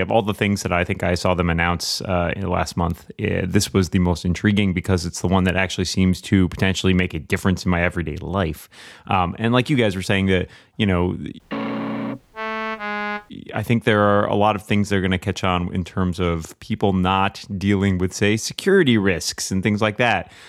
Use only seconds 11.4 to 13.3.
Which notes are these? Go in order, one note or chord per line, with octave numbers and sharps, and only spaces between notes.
B2 A3 C#4
A3
G#3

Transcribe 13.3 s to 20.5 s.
I think there are a lot of things that are going to catch on in terms of people not dealing with, say, security risks and things like that.